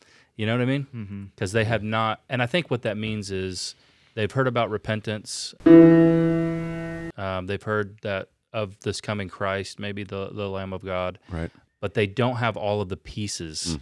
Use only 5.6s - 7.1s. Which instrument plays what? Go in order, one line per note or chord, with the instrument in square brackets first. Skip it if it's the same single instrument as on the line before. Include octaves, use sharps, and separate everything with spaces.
[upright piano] E3